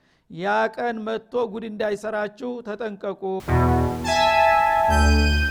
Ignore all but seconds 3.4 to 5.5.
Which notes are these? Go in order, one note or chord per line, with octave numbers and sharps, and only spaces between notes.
E2 B2
E5 G#5 A5
D2 G6 D#7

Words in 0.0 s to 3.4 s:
ያ ቀን መጥቶ ጉድ እንዳይሰራችሁ ተጠንቀቁ